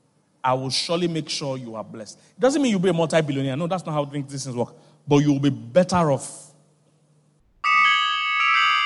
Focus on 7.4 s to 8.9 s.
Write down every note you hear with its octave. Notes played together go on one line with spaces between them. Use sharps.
D6 D#6 B6 C#7 E7
G#6 F#7 G7
E6 B6 D7 F7
D#6 G6 C7 F#7